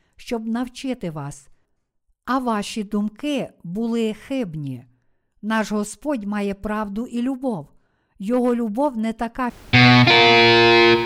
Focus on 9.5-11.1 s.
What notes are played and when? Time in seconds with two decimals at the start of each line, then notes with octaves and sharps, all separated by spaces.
9.74 B2
10.07 F4 A#4